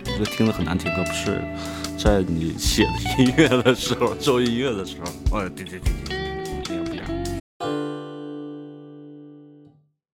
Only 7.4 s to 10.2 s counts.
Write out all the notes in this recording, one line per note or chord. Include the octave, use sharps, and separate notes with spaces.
D3 F4 G4 B4